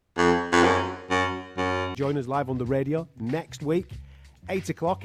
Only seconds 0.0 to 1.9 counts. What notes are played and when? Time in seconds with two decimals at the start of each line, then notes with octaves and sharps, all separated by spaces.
0.17 F2
0.52 F2
0.64 F#2
1.10 F#2
1.57 F#2